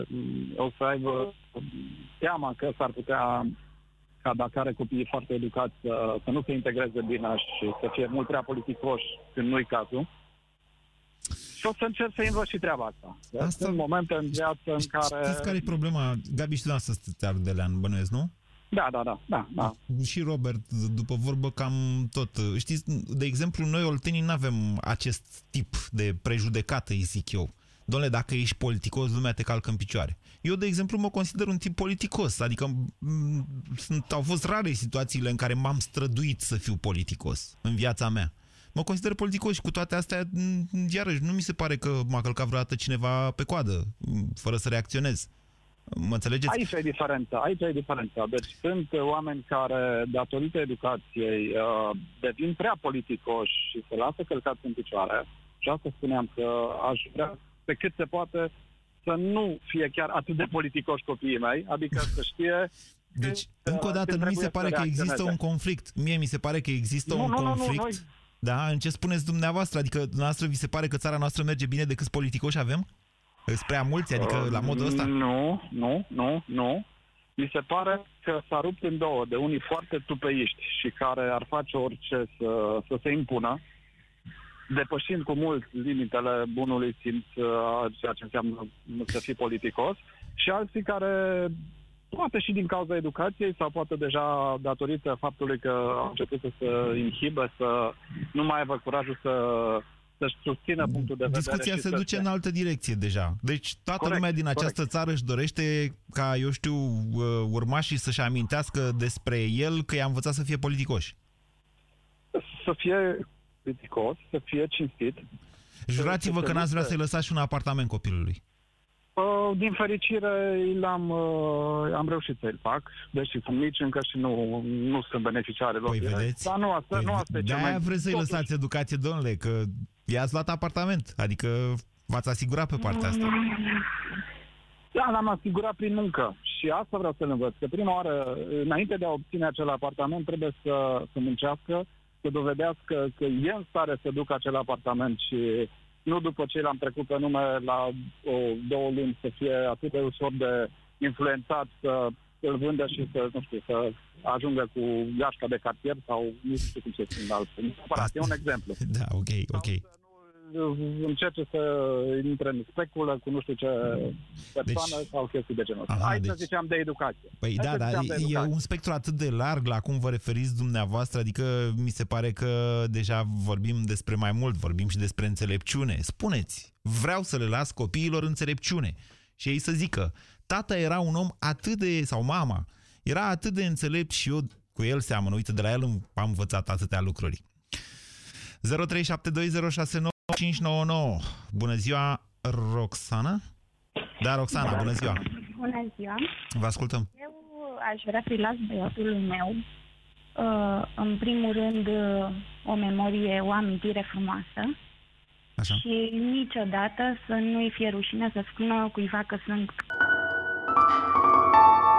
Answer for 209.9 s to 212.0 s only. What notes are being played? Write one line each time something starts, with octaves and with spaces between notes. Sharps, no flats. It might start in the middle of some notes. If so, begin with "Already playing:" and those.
Already playing: F#6
F#6
E6
D6
C#6
D6
C#6
A5